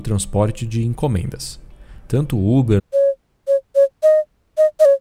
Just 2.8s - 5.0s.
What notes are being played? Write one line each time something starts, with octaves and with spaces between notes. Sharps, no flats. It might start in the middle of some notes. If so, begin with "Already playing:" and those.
C#5
C#5
C#5
D#5
D#5
D#5
C#5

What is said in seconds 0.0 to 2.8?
transporte de encomendas. Tanto Uber